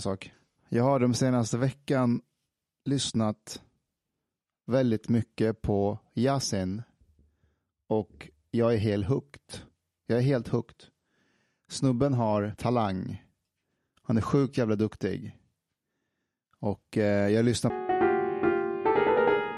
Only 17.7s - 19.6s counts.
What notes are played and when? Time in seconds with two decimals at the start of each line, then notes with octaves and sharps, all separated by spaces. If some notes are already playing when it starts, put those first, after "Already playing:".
Already playing: F#4 G#4
17.89 F#4
18.01 F4 G4
18.43 F4 G4
18.85 G4 A4
18.95 G#4 A#4
19.07 A4 B4
19.17 G#4 A#4
19.27 G#4 A#4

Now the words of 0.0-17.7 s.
sak. Jag har de senaste veckan lyssnat väldigt mycket på Yasin och jag är helt hooked. Jag är helt hooked. Snubben har talang. Han är sjukt jävla duktig. Och eh, jag lyssnar